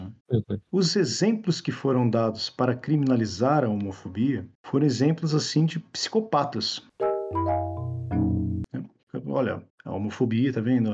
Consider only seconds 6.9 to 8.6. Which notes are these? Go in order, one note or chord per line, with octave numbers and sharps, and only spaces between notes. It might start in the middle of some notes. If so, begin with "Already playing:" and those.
G4 A#4 D#5 G#5 E6
F#2 E4 B5
D#5 F5 G#5
B2
F2 A#2 F#3 A#3 C#4 D#4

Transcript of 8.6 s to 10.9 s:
Né? Olha, a homofobia, tá vendo?